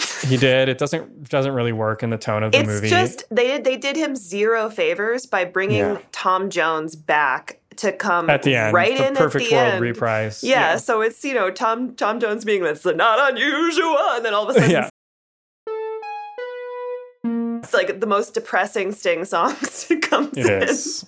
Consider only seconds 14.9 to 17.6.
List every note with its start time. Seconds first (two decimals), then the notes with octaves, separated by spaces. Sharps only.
15.67 A4
16.02 G#5
16.38 B4
17.24 A#3